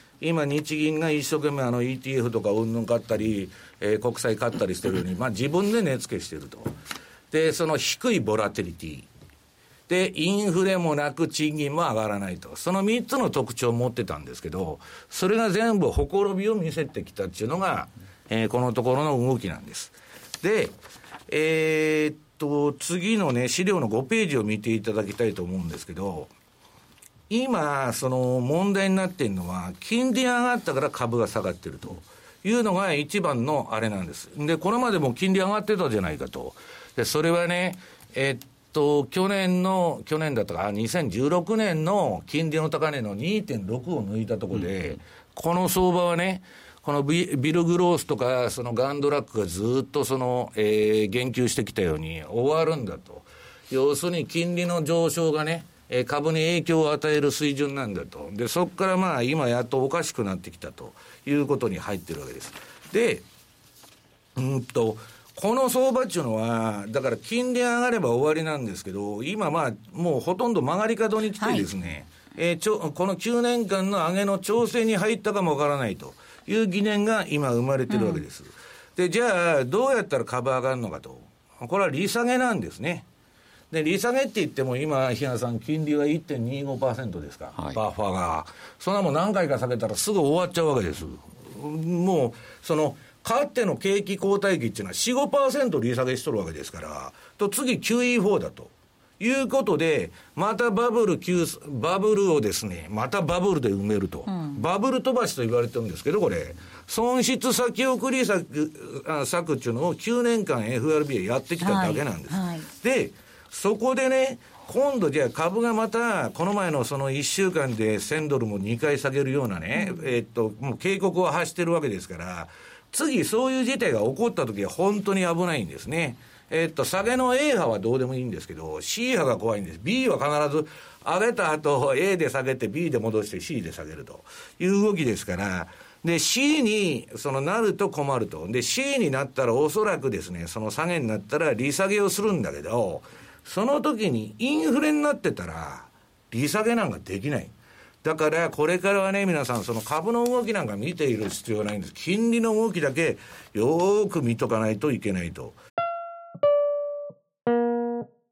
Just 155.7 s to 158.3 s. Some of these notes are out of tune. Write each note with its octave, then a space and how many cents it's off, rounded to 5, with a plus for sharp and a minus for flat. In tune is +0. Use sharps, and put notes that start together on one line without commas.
F5 -40
D5 -20
A#3 +30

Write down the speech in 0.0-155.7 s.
今、日銀が一生懸命あの ETF とかうんぬん買ったり、えー、国債買ったりしてるように、まあ自分で値付けしてると。で、その低いボラテリティ。で、インフレもなく賃金も上がらないと。その3つの特徴を持ってたんですけど、それが全部ほころびを見せてきたっていうのが、えー、このところの動きなんです。で、えー、っと、次のね、資料の5ページを見ていただきたいと思うんですけど、今、その問題になっているのは、金利上がったから株が下がってるというのが一番のあれなんです。で、これまでも金利上がってたじゃないかと。で、それはね、えっと、去年の、去年だったか、2016年の金利の高値の2.6を抜いたところで、うん、この相場はね、このビビル・グロースとか、そのガンドラックがずっとその、えー、言及してきたように終わるんだと。要するに金利の上昇がね、えー、株に影響を与える水準なんだと。で、そこからまあ今やっとおかしくなってきたということに入ってるわけです。で、うんと、この相場っていうのは、だから金利上がれば終わりなんですけど、今まあ、もうほとんど曲がり角に来てですね、はい、えー、ちょ、この9年間の上げの調整に入ったかもわからないと いう疑念が今生まれてるわけです。うん、で、じゃあ、どうやったら株上がるのかと。これは利下げなんですね。で、利下げって言っても今、日野さん、金利は1.25%ですか、はい、バッファーが。そんなもん何回か下げたらすぐ終わっちゃうわけです。もう、その、かっての景気後退期っていうのは4、5%利下げしとるわけですから、と次 QE4 だと。いうことで、またバブル急、バブルをですね、またバブルで埋めると。うん、バブル飛ばしと言われてるんですけど、これ。損失先送り策、策っていうのを9年間 FRB はやってきただけなんです。はいはい、で、そこでね、今度じゃあ株がまた、この前のその1週間で1000ドルも2回下げるようなね、うん、えっと、もう警告を発してるわけですから、次そういう事態が起こった時は本当に危ないんですね。えっと、下げの A 波はどうでもいいんですけど、C 波が怖いんです。B は必ず 上げた後、A で下げて B で戻して C で下げると いう動きですから、で、C に、そのなると困ると。で、C になったらおそらくですね、その下げになったら利下げをするんだけど、その時にインフレになってたら、利下げなんかできない。だから、これからはね、皆さん、その株の動きなんか見ている必要ないんです。金利の動きだけ、よーく見とかないといけないと